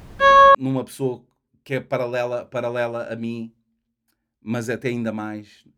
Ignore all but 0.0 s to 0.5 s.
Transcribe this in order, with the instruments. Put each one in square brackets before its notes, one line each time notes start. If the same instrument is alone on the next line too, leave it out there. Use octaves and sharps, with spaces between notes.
[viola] C#5